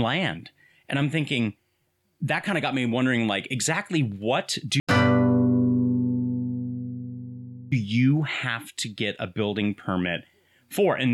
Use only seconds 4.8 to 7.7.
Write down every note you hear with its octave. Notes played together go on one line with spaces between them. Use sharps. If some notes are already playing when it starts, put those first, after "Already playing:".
G2 B2 B4 D5 B5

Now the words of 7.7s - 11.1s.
you have to get a building permit for? And